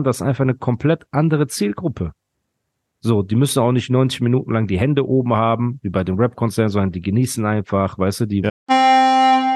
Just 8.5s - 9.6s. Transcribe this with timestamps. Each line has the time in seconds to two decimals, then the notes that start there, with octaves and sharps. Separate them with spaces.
8.70 C4